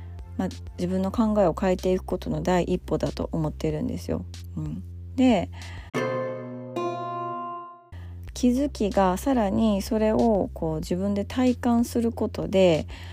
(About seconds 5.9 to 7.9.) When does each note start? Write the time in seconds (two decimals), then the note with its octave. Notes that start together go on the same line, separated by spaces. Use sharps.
5.95 B2 A4 C5
6.76 F4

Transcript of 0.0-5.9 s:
まあ、自分の考えを変えていくことの第一歩だと思ってるんですよ。うん、で